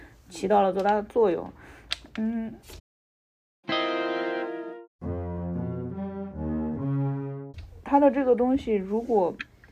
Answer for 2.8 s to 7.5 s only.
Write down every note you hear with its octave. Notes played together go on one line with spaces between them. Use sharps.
C4 E4 F4 A#4 D#5
F2
B2
G3
D#2
C#3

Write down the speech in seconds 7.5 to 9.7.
他的这个东西如果。